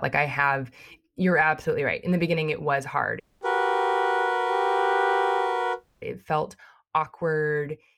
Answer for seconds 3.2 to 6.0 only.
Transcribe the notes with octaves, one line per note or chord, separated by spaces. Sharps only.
F#4 G4 A#4 B4
G4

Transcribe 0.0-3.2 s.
Like I have you're absolutely right. In the beginning it was hard.